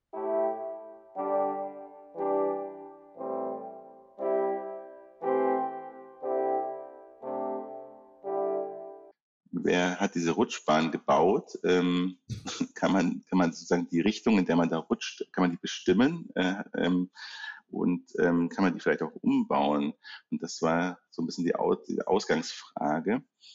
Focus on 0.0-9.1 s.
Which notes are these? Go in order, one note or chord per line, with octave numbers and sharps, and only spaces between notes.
A2 A3 E4 G4
D3 G3 D4 G4
E3 G3 D4 G4
A2 E3 G3 C4
G3 C4 E4 G4
E3 A3 C4 G4
D3 C4 E4 G4
C3 A3 D4 G4
D3 G3 E4 G4